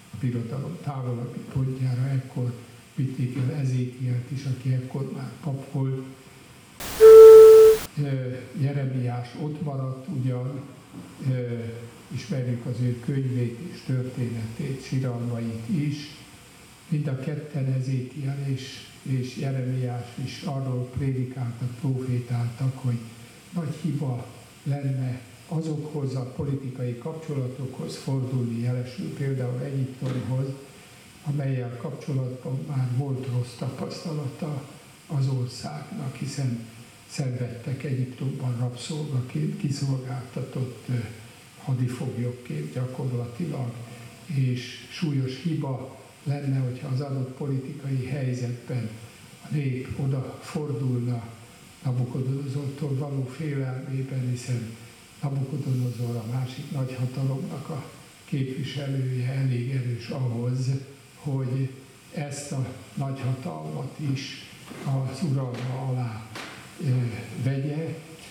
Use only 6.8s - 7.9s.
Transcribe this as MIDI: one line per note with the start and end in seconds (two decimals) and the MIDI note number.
7.01 7.68 69